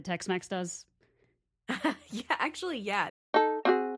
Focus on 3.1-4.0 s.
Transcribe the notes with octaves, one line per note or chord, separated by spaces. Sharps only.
D#4 A4
C4 F#4 G#4